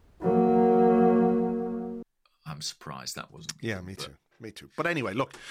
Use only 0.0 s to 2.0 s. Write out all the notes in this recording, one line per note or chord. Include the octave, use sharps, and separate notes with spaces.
F#3 A#3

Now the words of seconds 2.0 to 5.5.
I'm surprised that wasn't. Yeah, me too. Me too. But anyway, look,